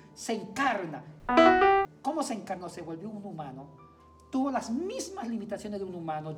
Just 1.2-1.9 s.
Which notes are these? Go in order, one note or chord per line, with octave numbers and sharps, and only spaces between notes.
B3
E4
F#4
G4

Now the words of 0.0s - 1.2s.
Se encarna.